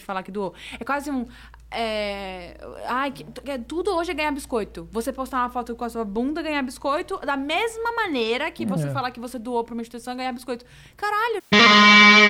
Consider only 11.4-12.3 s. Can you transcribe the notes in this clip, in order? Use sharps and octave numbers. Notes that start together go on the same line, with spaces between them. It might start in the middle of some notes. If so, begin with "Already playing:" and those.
G#3
A#3
G#3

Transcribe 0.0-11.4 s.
de falar que doou. É quase um. É... Ai, que- que tudo hoje é ganhar biscoito. Você postar uma foto com a sua bunda, ganhar biscoito, da mesma maneira que você É. falar que você doou pra uma instituição, ganhar biscoito. Caralho,